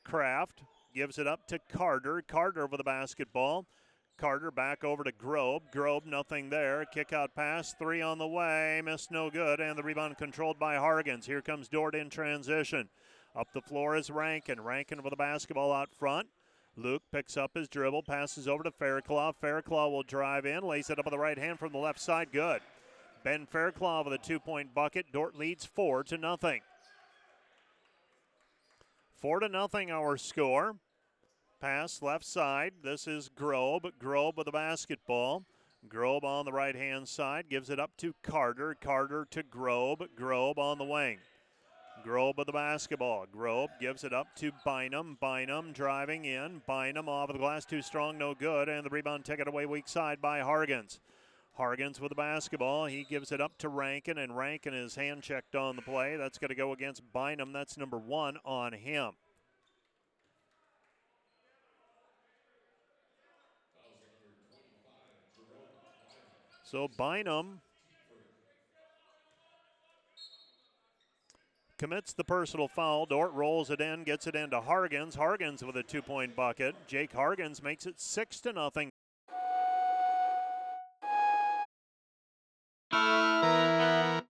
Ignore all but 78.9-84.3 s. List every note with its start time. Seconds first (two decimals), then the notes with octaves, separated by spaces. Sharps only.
79.35 F#5
81.06 G#5
82.93 A3 E4 F6
83.43 E3 B3 A#4 A#5
83.79 B3